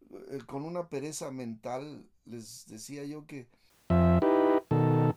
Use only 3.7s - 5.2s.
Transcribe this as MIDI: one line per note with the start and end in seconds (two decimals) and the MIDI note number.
3.90 4.19 41
3.90 4.19 53
3.90 4.19 76
4.22 4.58 63
4.22 4.58 64
4.22 4.58 67
4.22 4.58 71
4.71 5.11 47
4.71 5.11 51
4.71 5.11 69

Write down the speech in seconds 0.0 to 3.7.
eh, con una pereza mental, les decía yo que